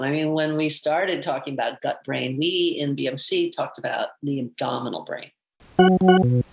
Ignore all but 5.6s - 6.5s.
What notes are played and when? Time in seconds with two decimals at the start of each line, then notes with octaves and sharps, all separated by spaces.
5.79 F#3 F#4 F#5
6.01 F#3
6.08 F#4 F#5
6.23 B2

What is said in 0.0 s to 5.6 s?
I mean, when we started talking about gut brain, we in BMC talked about the abdominal brain,